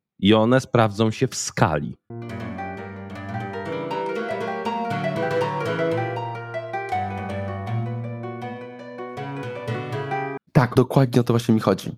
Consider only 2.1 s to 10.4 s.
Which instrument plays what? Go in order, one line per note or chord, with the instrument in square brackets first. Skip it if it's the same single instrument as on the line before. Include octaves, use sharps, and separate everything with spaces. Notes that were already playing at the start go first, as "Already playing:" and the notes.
Already playing: [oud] A#2
[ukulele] D4
[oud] G2
[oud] F#2 [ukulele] D4
[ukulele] G4
[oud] G2 [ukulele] A#4
[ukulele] D4
[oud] F#2
[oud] G2 [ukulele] D4
[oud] A#2
[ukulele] G4
[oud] G2
[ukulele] A#4
[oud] C#3 E3
[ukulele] D4
[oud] E3 G3 [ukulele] A#5
[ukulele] A#4
[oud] F#3 A#3
[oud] G3 [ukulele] E5
[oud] F#3 A#3
[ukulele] G4
[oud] F#3 A#3 [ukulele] A#5
[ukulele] A#4
[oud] D3 F#3
[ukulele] E5
[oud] C#3 E3
[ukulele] G4
[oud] E3
[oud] D3 F#3 [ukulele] A#5
[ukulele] A#4
[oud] C#3 E3
[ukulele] E5
[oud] A#2
[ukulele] G4
A#5
A#4
E5
G4
[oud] G2 [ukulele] F#5
[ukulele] B4
[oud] F#2
[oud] G2 [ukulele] D5
[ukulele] F#4
[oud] A#2 [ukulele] F#5
[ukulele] B4
D5
F#4
[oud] B2 [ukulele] F#5
[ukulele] B4
D5
F#4
[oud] C#3 [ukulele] F#5
[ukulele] B4
[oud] B2
[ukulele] D5
[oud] B2 D3
[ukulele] F#4
[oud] C#3 [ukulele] E4
[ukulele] G4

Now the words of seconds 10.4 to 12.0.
Tak, dokładnie o to właśnie mi chodzi.